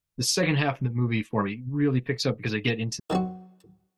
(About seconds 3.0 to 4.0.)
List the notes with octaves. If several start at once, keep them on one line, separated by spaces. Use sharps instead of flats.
D#3 F#3 C4 F#4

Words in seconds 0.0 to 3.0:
The second half of the movie for me really picks up because I get into